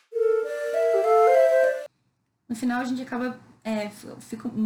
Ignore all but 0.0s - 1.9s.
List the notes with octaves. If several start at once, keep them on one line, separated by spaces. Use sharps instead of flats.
A4 A#4
D5
E5
G4
A4 F5
C5
E5
C5
D5